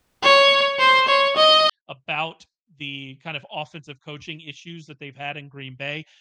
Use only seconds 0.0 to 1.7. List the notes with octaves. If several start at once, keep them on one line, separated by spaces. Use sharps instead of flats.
C#5
C5
C#5
D#5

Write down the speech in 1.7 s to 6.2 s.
uh, about the kind of offensive coaching issues that they've had in Green Bay.